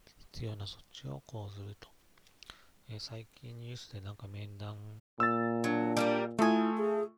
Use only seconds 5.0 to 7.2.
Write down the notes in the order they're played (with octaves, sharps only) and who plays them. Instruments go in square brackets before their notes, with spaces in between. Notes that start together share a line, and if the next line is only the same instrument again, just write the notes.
[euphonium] A#2 [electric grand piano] E6 A6
[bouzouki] F#3 [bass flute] D4
[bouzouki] G3 A#3 A#4
[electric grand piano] A3 F4 D#6 [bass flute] E4 [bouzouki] A4 G#5
[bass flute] G#4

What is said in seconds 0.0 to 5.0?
必要な措置を講ずると。えー、最近ニュースでなんか面談